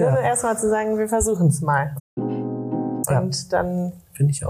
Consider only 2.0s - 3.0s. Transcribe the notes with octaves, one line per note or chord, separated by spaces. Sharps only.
B2 G#3 C4 D#4
B2 G#3 C4 D#4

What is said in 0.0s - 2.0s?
Ja. Erstmal zu sagen, wir versuchen es mal.